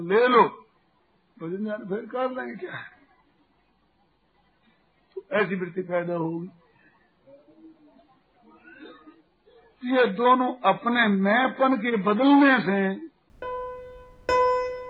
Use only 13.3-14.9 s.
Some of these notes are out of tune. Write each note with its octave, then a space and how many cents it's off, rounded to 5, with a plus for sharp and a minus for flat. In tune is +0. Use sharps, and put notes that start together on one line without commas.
B4 +25
B4 +25